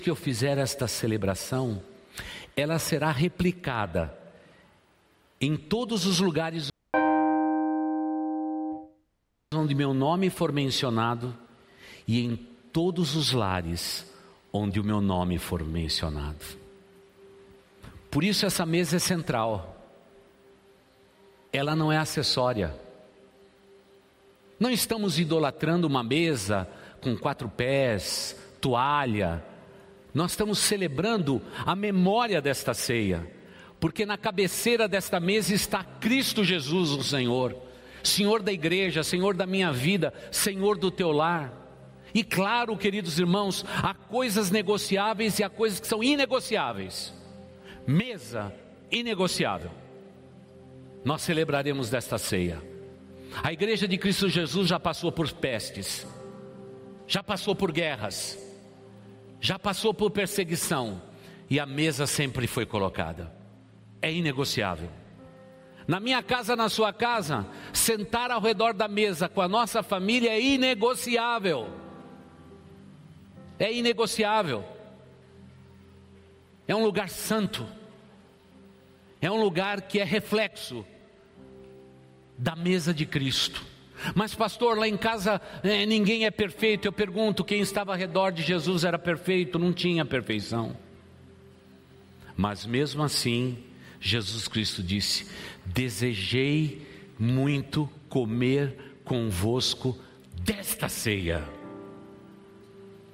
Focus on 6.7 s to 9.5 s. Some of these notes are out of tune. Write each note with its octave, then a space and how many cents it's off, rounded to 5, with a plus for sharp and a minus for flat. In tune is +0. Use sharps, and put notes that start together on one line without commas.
D#4 +0 C5 -10 G5 -5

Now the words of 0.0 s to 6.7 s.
que eu fizer esta celebração, ela será replicada em todos os lugares